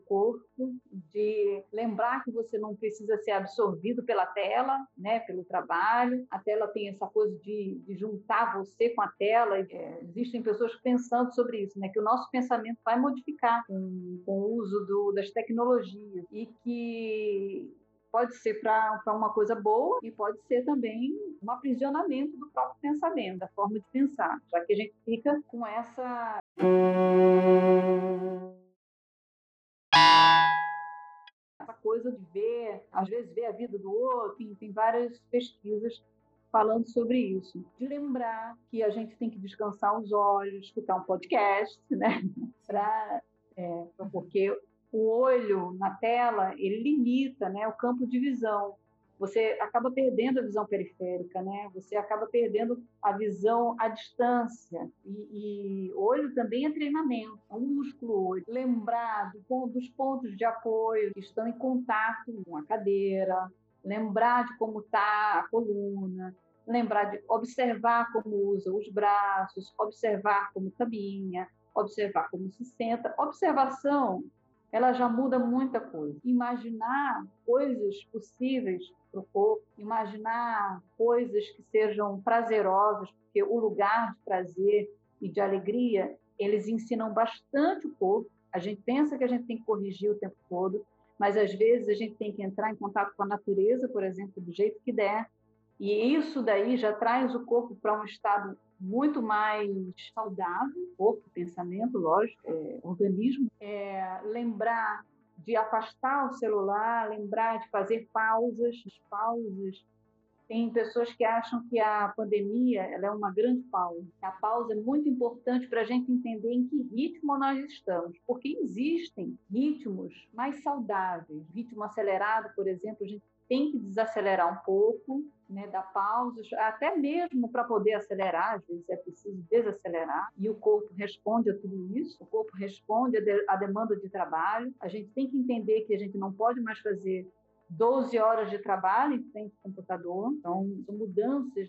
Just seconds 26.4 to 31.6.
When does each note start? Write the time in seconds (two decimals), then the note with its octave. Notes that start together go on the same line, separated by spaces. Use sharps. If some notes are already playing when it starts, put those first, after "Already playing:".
26.59 F#3 F#4
29.94 G#5 B5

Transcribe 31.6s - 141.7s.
essa coisa de ver, às vezes ver a vida do outro, tem, tem várias pesquisas falando sobre isso. De lembrar que a gente tem que descansar os olhos, escutar um podcast, né? pra, é, porque o olho na tela, ele limita né, o campo de visão você acaba perdendo a visão periférica, né? Você acaba perdendo a visão à distância. E, e olho também é treinamento, é um músculo olho. Lembrar do, dos pontos de apoio que estão em contato com a cadeira, lembrar de como está a coluna, lembrar de observar como usa os braços, observar como caminha, observar como se senta. Observação ela já muda muita coisa. Imaginar coisas possíveis para o corpo, imaginar coisas que sejam prazerosas, porque o lugar de prazer e de alegria, eles ensinam bastante o corpo. A gente pensa que a gente tem que corrigir o tempo todo, mas às vezes a gente tem que entrar em contato com a natureza, por exemplo, do jeito que der, e isso daí já traz o corpo para um estado muito mais saudável, corpo, pensamento, lógico, é, organismo. É, lembrar de afastar o celular, lembrar de fazer pausas, pausas. Tem pessoas que acham que a pandemia ela é uma grande pausa. A pausa é muito importante para a gente entender em que ritmo nós estamos, porque existem ritmos mais saudáveis. Ritmo acelerado, por exemplo, a gente tem que desacelerar um pouco, né, dar pausas, até mesmo para poder acelerar, às vezes é preciso desacelerar, e o corpo responde a tudo isso, o corpo responde à demanda de trabalho. A gente tem que entender que a gente não pode mais fazer 12 horas de trabalho em frente ao computador. Então, são mudanças